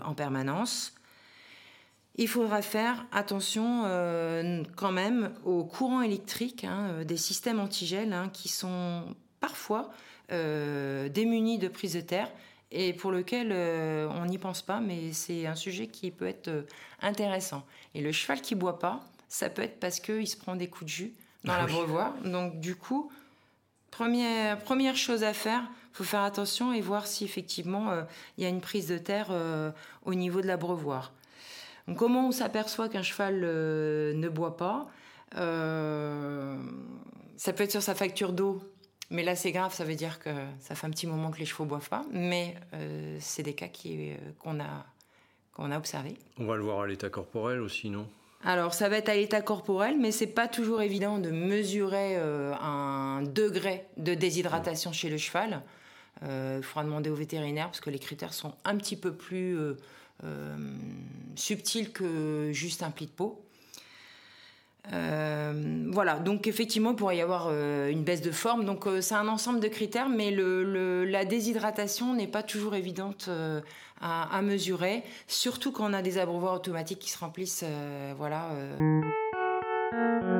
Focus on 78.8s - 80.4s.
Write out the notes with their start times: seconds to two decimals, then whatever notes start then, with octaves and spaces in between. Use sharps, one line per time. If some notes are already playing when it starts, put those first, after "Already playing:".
Already playing: D#3
79.02 A4
79.33 F#4
79.62 A4
79.92 A#3
80.21 F#3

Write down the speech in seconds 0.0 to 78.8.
en permanence. Il faudra faire attention euh, quand même au courant électrique hein, euh, des systèmes antigel hein, qui sont parfois démunis de prise de terre et pour lequel on n'y pense pas, mais c'est un sujet qui peut être intéressant. Et le cheval qui boit pas, ça peut être parce qu'il se prend des coups de jus dans ah l'abreuvoir. Donc du coup, première, première chose à faire, faut faire attention et voir si effectivement euh, il y a une prise de terre euh, au niveau de l'abreuvoir. Donc comment on s'aperçoit qu'un cheval euh, ne boit pas Ça peut être sur sa facture d'eau. Mais là, c'est grave, ça veut dire que ça fait un petit moment que les chevaux boivent pas. Mais c'est des cas qu'on a, qu'on a observés. On va le voir à l'état corporel aussi, non? Alors ça va être à l'état corporel, mais c'est pas toujours évident de mesurer euh, un degré de déshydratation chez le cheval. Euh, il faudra demander au vétérinaire parce que les critères sont un petit peu plus euh, subtils que juste un pli de peau. Euh, voilà, donc effectivement, il pourrait y avoir euh, une baisse de forme. Donc c'est un ensemble de critères, mais la déshydratation n'est pas toujours évidente à, mesurer, surtout quand on a des abreuvoirs automatiques qui se remplissent voilà,